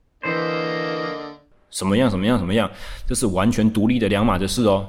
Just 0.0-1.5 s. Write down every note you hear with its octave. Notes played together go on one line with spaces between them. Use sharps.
D3 E3 A#3 C5 D#5